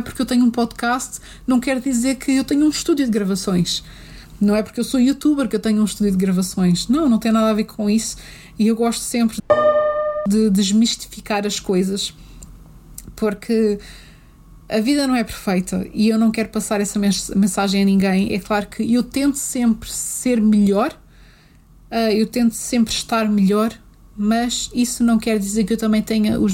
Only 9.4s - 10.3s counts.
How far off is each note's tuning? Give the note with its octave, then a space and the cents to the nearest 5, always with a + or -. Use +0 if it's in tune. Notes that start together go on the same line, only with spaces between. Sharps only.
D5 +45